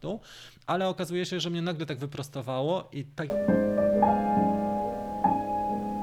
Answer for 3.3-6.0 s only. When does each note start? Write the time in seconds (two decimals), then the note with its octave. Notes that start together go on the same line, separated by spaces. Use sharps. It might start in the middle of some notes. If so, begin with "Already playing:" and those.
Already playing: G#3 B3 D5
3.48 G#2 C5
3.77 D5
3.93 G#3 B3
4.02 G#5
4.07 F5
4.36 G#2
4.80 G#3 B3
5.24 G#2 G#5
5.69 G#3 B3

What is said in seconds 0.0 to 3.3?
dół, ale okazuje się, że mnie nagle tak wyprostowało i tak